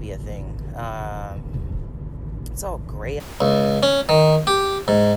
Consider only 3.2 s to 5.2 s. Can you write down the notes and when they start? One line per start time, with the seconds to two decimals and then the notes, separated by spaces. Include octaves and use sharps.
3.41 C#2
3.83 C#4
4.09 D#3
4.47 G4
4.88 G#2